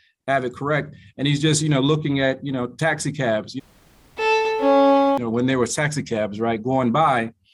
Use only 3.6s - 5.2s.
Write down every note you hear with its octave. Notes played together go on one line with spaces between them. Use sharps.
A4
C#4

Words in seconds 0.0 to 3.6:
have it correct, and he's just you know looking at you know taxi cabs, you